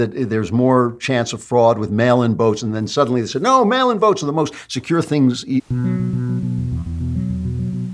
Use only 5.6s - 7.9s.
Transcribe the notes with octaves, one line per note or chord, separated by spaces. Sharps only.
B2
F#3
B2
B2
F#3
B2
E2
E2
E2
B2
F#3
E2
B2
F#3
B2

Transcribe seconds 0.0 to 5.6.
that there's more chance of fraud with mail in votes. And then suddenly they said, no, mail in votes are the most secure things